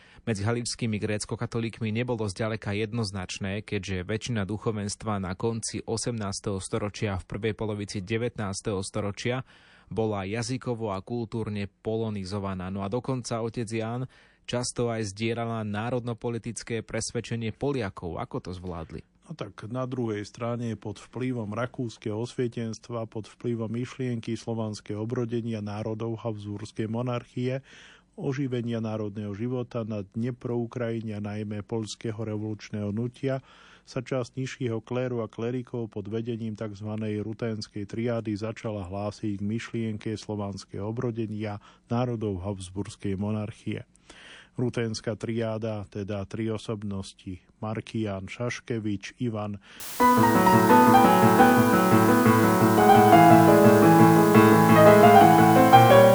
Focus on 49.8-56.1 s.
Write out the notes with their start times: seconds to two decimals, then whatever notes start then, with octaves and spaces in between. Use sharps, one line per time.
50.00 B3 B5
50.17 A2
50.23 A#5
50.35 F#3
50.46 A#5
50.52 A2
50.69 B3 A5
50.86 A2
50.94 G5
51.04 F#3 G#5
51.22 A2
51.38 B3 G5
51.57 A2
51.73 F#3
51.91 A2
52.08 B3
52.25 A2
52.43 F#3
52.60 A2
52.77 G#3 F#5
52.89 G5
52.94 A2 F#5
53.12 E3 F5
53.30 A2 E5
53.47 G#3 D5
53.64 A2
53.82 E3
53.99 A2
54.16 G#3
54.34 A2
54.52 E3
54.69 A2
54.76 D#5
54.85 G#3 E5
55.03 A2 F5
55.15 G5
55.21 E3 F#5
55.38 A2 F#5
55.55 C4 F#5
55.72 A#2 G5
55.89 G3 C#5